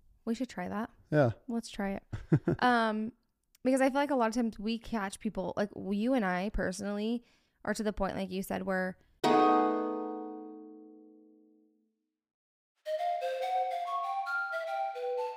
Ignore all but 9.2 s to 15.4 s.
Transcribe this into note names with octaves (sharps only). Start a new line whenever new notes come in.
A3 B3 D#4 G#4
D#5
F5
C5
F#5
F5
C#6
G5
F6
E5
G5
B4
A5